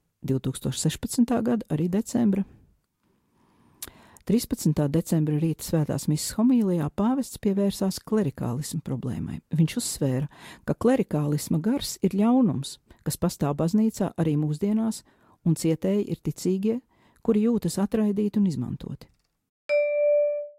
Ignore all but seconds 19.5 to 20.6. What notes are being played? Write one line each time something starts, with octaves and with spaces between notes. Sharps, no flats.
D5